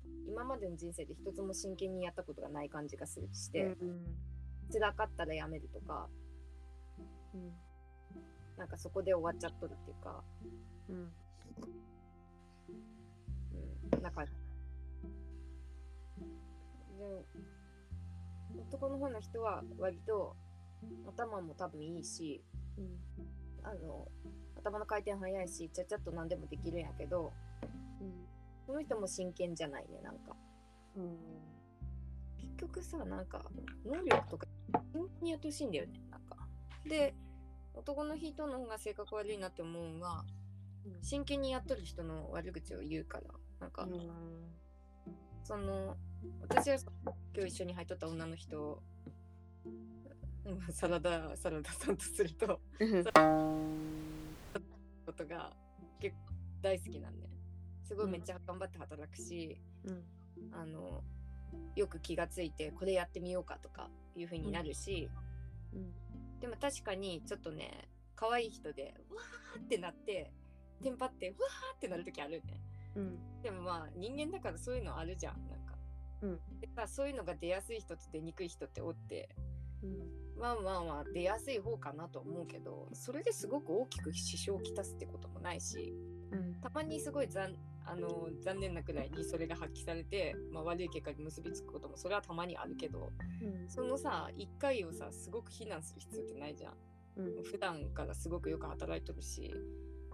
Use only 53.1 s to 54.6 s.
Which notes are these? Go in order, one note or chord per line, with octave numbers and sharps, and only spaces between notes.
D#3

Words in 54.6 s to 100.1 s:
ことが結構大好きなんで、すごいめっちゃ頑張って働くし、うん。あのよく気がついてこれやってみようかとかいう風になるし、うん。でも確かにちょっとね可愛い人でわーってなってテンパってわーってなる時あるね。うん。でもまあ人間だからそういうのあるじゃんなんか。うん。でさそういうのが出やすい人と出にくい人っておって。うん。まあまあまあ出やすい方かなと思うけどそれですごく大きく支障をきたすってこともないしうん。たまにすごい残あの残念なくらいにそれが発揮されて、まあ、悪い結果に結びつくこともそれはたまにあるけどうん。そのさ1回をさすごく非難する必要ってないじゃん。うん。普段からすごくよく働いとるし